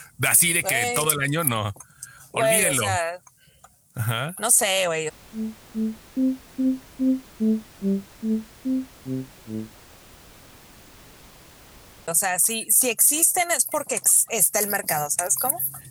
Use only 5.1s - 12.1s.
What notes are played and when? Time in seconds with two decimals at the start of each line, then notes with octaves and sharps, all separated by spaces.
5.34 A3
5.75 A3
6.17 C4
6.59 C4
7.00 C4
7.41 A3
7.82 G3
8.23 A3
8.65 C4
9.06 C3
9.48 A2